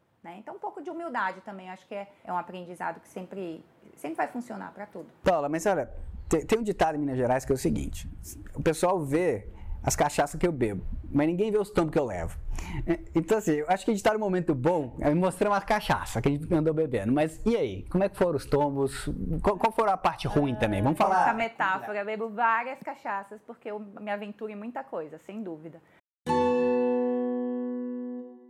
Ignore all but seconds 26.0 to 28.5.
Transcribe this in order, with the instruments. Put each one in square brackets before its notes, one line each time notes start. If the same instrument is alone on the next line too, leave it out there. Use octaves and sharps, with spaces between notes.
[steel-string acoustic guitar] B3 F#4 A5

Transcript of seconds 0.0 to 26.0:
Né? Então, um pouco de humildade também, acho que é, é um aprendizado que sempre, sempre vai funcionar para tudo. Paula, mas olha, tem, tem um ditado em Minas Gerais que é o seguinte: o pessoal vê as cachaças que eu bebo, mas ninguém vê os tombos que eu levo. É, então, assim, eu acho que a gente tá num momento bom, é mostrar uma cachaça que a gente andou bebendo. Mas e aí? Como é que foram os tombos? Qual, qual foi a parte ruim também? Vamos falar. Essa metáfora, eu bebo várias cachaças porque eu me aventuro em muita coisa, sem dúvida.